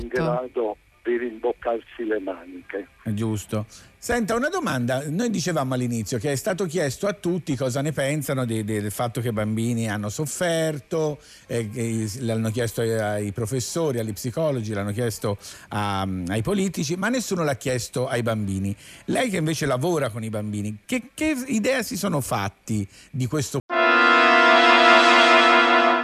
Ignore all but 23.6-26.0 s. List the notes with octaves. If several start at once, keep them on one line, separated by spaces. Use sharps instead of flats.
A#3 B3 C#4 E4 F4 E5